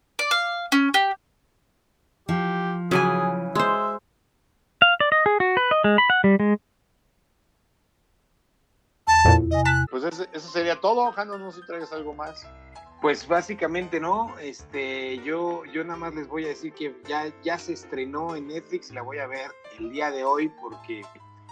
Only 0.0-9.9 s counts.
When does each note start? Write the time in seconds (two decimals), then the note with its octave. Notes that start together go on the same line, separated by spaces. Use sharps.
0.19 D5
0.31 F5
0.72 C#4
0.94 G4
2.29 F3 G4
2.91 C#3 E3 F#3 G#4 G#5
3.55 G#3 C5 E5
4.82 F5
5.00 D5
5.12 D#5
5.26 G#4
5.40 F#4
5.57 B4
5.71 D#5
5.84 G#3
5.98 B5
6.10 F#5
6.24 G3
6.40 G#3
9.07 E2 A5
9.25 F2 A#2 E4
9.51 C3 D#5 G#5
9.65 A5 F#6 B6 E7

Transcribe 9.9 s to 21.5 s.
pues ese- eso sería todo. Jano, no sé si traes algo más. Pues básicamente no, este, yo, yo nada más les voy a decir que ya, ya se estrenó en Netflix y la voy a ver el día de hoy porque,